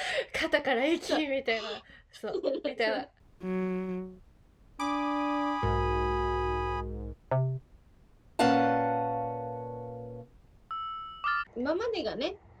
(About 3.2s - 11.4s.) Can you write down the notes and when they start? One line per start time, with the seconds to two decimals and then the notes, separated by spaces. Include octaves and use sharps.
3.43 F#3
4.80 D4 G#5 B5 D6 D#6
5.63 B1 G#2 F#4 A#4
7.31 C3
8.39 A#2 C#4 B4 F5 F#5 A5
10.71 E6
11.24 D6 D#6 F6 A6